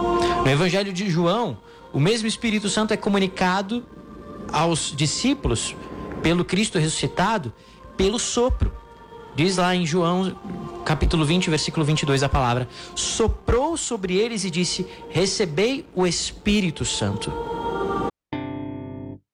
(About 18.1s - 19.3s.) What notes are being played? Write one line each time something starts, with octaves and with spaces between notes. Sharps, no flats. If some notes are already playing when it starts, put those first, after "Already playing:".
G1 C3 D4